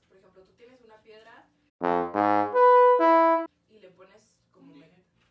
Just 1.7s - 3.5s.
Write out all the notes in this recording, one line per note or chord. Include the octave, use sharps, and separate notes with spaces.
F2
G#2
B4
E4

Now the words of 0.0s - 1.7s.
Por ejemplo, tú tienes una piedra